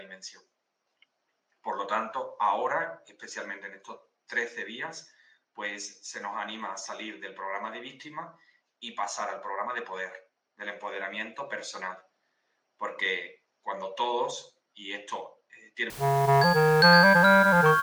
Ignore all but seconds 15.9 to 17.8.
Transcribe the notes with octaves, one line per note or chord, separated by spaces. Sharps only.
C#3
C#3
F3 G#6
D#3
F3 G6
G#6
G3 G6
F3
G3 F6
G3
F3
D#3 C#6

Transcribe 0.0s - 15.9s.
dimensión. Por lo tanto, ahora, especialmente en estos 13 días, pues se nos anima a salir del programa de víctima y pasar al programa de poder, del empoderamiento personal. Porque cuando todos, y esto eh, tiene